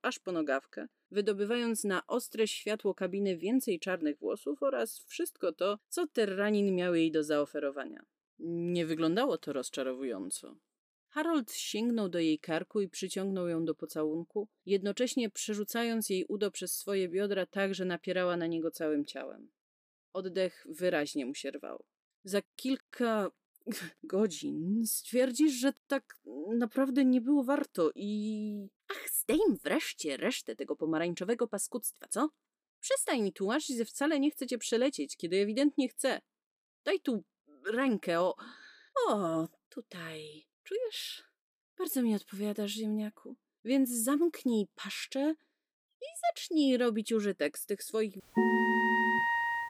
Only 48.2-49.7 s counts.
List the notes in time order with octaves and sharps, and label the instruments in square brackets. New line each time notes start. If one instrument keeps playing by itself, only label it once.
[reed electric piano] A3 A#3 F#4 [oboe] A#5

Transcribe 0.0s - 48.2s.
aż po nogawkę, wydobywając na ostre światło kabiny więcej czarnych włosów oraz wszystko to, co terranin miał jej do zaoferowania. Nie wyglądało to rozczarowująco. Harold sięgnął do jej karku i przyciągnął ją do pocałunku, jednocześnie przerzucając jej udo przez swoje biodra tak, że napierała na niego całym ciałem. Oddech wyraźnie mu się rwał. Za kilka godzin stwierdzisz, że tak naprawdę nie było warto i... Ach, zdejm wreszcie resztę tego pomarańczowego paskudztwa, co? Przestań mi tłumaczyć, że wcale nie chcę cię przelecieć, kiedy ewidentnie chcę. Daj tu rękę, o... O, tutaj... Czujesz? Bardzo mi odpowiadasz, ziemniaku. Więc zamknij paszczę i zacznij robić użytek z tych swoich